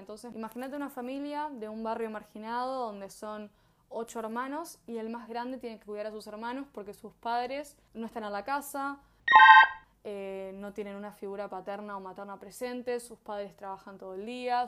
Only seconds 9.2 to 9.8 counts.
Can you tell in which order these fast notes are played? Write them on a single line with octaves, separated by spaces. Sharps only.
A#6 C6 A5 G6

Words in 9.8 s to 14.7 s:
eh, no tienen una figura paterna o materna presente, sus padres trabajan todo el día,